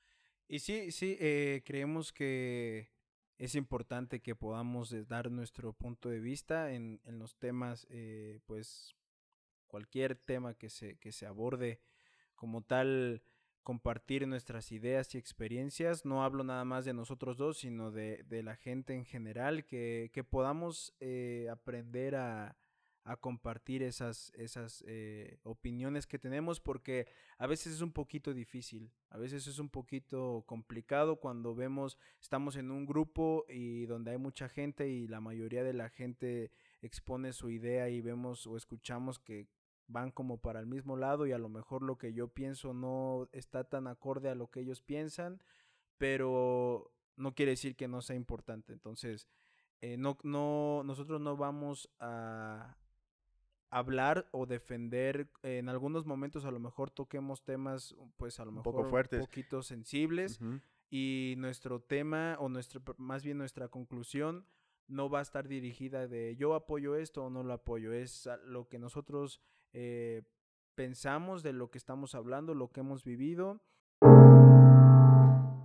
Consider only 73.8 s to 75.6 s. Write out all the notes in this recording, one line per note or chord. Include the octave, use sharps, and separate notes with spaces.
C3 A3 A#3 D4 G4 G#4